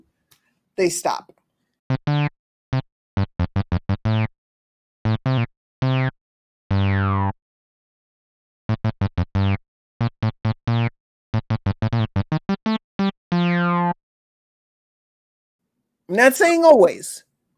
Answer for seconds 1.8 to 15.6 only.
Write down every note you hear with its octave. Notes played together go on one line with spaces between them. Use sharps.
C3
D3
C3
G2
F2
G2
F2
G2
A2
A2
C3
A#2
C3
G2
A2
A2
G2
F2
G2
A#2
A2
A2
A#2
A2
A2
G2
A2
A#2
A2
G2
D#3
G3
A3
G3
F3